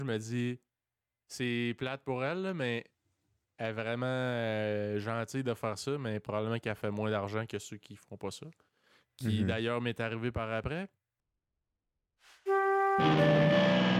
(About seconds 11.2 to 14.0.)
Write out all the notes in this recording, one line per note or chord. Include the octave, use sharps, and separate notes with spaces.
G4
C#2 D#3
D5
B1 E4